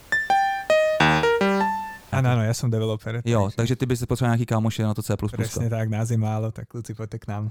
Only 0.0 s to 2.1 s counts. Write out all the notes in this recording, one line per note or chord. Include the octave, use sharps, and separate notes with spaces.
A6
G5
D#5
D#2
A#4
G3
A5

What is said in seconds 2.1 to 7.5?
Ano, ano, já jsem developer. Jo, takže, takže ty bys potřeboval nějaký kámoše na to C++. Přesně tak, nás je málo, tak kluci pojďte k nám.